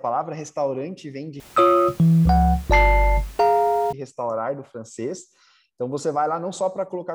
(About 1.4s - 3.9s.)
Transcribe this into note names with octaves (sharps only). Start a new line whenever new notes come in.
F4 C#5 D#6 E6
E3
C#2 F3 F#5
G1 D5 A5 C7
G#4 F5 A#5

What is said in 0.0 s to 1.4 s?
palavra restaurante vem de